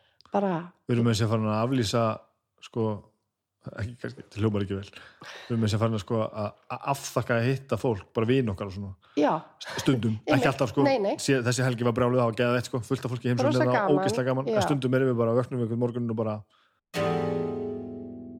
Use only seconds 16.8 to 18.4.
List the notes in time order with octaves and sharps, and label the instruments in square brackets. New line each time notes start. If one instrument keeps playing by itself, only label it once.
[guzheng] E2 G#2 G3 A3 F#4 D#5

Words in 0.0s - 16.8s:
bara við erum með þess að fara að aflýsa sko, ekki kannski, þetta hljómar ekki vel. Við erum með þess að fara sko, að afþakka að hitta fólk, bara vin okkar og svona. Já. stundum, ekki alltaf sko. Nei, nei. þessi helgi var brjáluð á að geða þetta sko, fullt af fólki heimsum og ógislega gaman, en stundum erum við bara vöknum við morgunum og bara